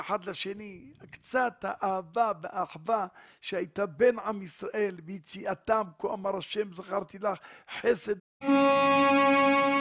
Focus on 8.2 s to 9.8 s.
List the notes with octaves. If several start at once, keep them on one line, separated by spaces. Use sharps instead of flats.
C#4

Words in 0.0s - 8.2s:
אחד לשני. קצת האהבה והאחווה שהייתה בין עם ישראל ביציאתם, כה אמר השם זכרתי לך חסד